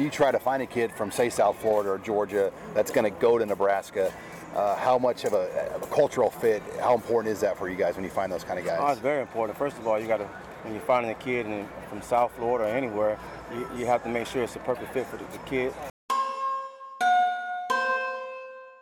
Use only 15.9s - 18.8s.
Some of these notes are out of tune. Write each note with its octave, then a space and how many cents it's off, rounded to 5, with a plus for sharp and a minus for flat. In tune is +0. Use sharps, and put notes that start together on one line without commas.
C5 +45
F#5 -40
C5 -5